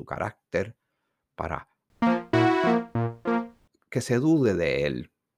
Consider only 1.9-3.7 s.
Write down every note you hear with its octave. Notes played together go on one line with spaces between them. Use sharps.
F3 A#3
A#2 E4 F#4
F3 A#3
A#2
F3 A#3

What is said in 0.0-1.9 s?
carácter, para